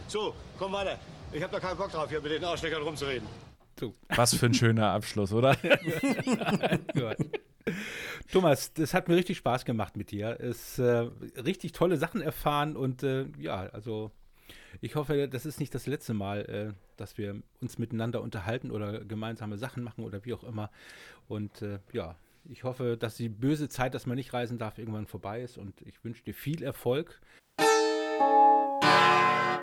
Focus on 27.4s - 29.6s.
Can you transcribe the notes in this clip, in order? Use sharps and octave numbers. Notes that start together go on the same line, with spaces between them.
D#4 A4 G5 A5
C#4 G#5
A#2 D3 F#3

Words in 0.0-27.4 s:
So, komm weiter. Ich habe da keinen Bock drauf, hier mit den Arschleckern rumzureden. Was für ein schöner Abschluss, oder? Thomas, das hat mir richtig Spaß gemacht mit dir. Es äh, richtig tolle Sachen erfahren und äh, ja, also ich hoffe, das ist nicht das letzte Mal, äh, dass wir uns miteinander unterhalten oder gemeinsame Sachen machen oder wie auch immer. Und äh, ja, ich hoffe, dass die böse Zeit, dass man nicht reisen darf, irgendwann vorbei ist. Und ich wünsche dir viel Erfolg